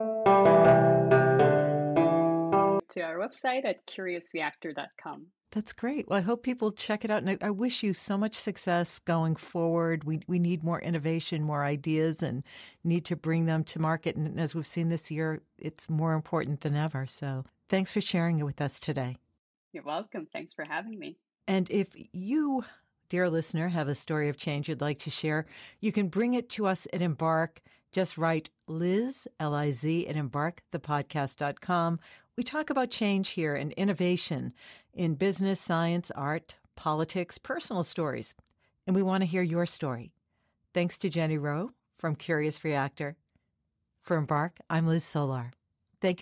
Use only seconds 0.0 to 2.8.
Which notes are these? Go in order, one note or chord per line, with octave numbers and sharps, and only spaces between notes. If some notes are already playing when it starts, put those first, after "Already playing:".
Already playing: A3
G3
E3
C3
C3
D3
E3
G3